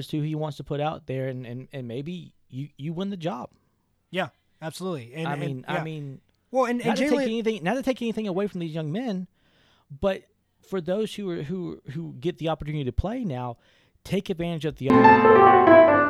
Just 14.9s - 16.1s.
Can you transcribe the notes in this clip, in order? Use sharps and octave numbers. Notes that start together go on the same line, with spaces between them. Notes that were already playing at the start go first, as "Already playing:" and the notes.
Already playing: B2 A3 C4
A5
A4
G4
F#4
E4
D4